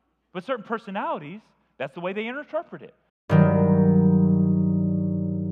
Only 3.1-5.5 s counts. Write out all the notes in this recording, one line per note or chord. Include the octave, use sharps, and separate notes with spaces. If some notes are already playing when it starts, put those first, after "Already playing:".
G2 D#3 F#3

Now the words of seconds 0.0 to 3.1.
But certain personalities, that's the way they interpret it.